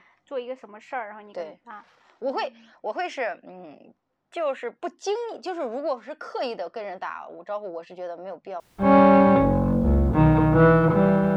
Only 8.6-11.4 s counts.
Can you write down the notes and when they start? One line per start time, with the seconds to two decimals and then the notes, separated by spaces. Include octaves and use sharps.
8.81 G3 C#4
9.42 F#1
9.83 C#2
10.14 B1 D#3
10.53 E3
10.91 E3 G3